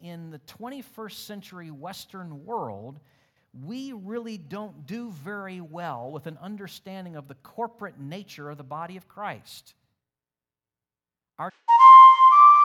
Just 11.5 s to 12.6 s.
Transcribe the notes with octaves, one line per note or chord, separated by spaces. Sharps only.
A#5
C6
D6